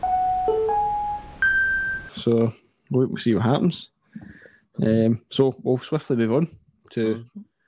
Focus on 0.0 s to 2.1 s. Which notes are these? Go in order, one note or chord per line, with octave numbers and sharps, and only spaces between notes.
F#5
A4
G#5
G6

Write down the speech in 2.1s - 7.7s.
So we'll, we'll see what happens. Um, so we'll swiftly move on to,